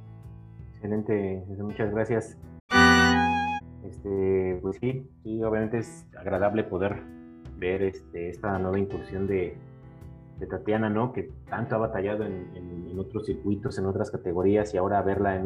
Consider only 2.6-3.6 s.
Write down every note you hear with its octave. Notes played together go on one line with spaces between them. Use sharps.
F2 B3 G4 D6 F#6 A#6
G#5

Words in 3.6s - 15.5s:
Este, pues sí, sí, obviamente es agradable poder ver este, esta nueva incursión de, de Tatiana, ¿no? Que tanto ha batallado en, en, otros circuitos, en otras categorías, y ahora verla en